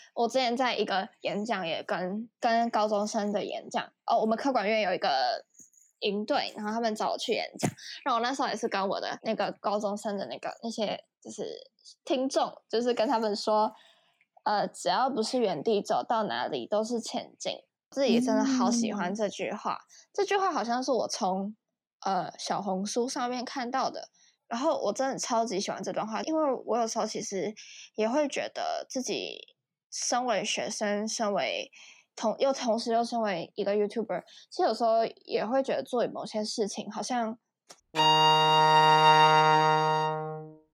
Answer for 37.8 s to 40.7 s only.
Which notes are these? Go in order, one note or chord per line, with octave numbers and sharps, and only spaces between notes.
D#3 A#5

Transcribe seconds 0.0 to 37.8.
我之前在一个演讲也跟跟高中生的演讲哦，我们科管院有一个营队，然后他们找我去演讲，然后我那时候也是跟我的那个高中生的那个那些就是听众，就是跟他们说，呃，只要不是原地走，到哪里都是前进。自己真的好喜欢这句话，嗯、这句话好像是我从呃小红书上面看到的。然后我真的超级喜欢这段话，因为我有时候其实也会觉得自己身为学生，身为 同又同时又身为一个 YouTuber，其实有时候也会觉得做某些事情好像